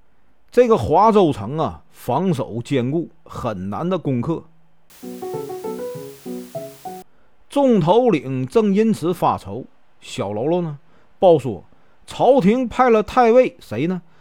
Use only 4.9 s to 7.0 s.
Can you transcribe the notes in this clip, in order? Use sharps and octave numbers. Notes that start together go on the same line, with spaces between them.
F#3 B3
F#4
C#3 A4
F#4
F#3 B3 A4
B4
C#3
F#3 B3
C#3 E5
F#3 F#5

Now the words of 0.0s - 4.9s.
这个华州城啊，防守坚固，很难的攻克。